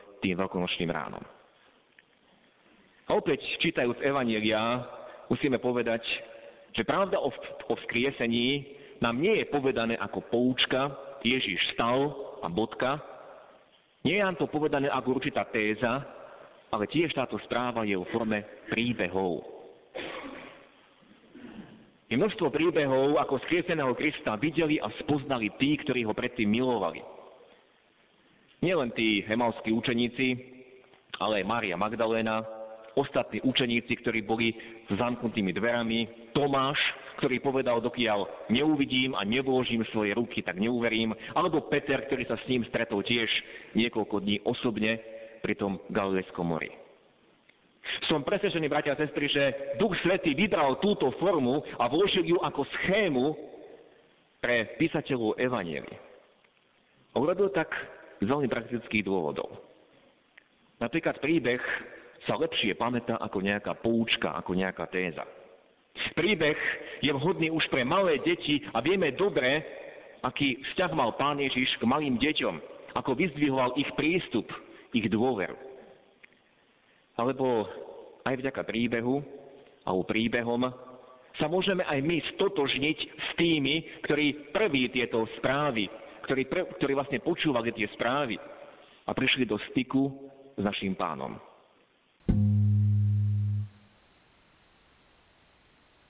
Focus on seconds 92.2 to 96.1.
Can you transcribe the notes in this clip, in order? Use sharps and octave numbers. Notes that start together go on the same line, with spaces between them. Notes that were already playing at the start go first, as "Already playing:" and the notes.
G#2